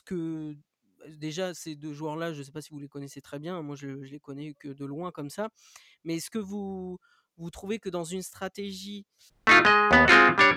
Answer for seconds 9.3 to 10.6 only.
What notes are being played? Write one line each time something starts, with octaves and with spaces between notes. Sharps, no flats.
A3 D#4 F4
G#3 D#5
D#2 B3
G#3 C4 F4 F#4
G3 D4 C#5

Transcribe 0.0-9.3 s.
que déjà ces deux joueurs-là, je ne sais pas si vous les connaissez très bien, moi je, les connais que de loin comme ça, mais est-ce que vous vous trouvez que dans une stratégie